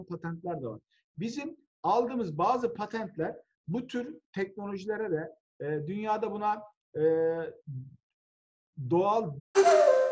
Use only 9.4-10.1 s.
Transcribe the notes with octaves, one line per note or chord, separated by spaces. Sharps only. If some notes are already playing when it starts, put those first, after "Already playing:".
G4
F5
D#5
D5
C5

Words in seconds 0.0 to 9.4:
patentler de var. Bizim aldığımız bazı patentler bu tür teknolojilere de e, dünyada buna e, doğal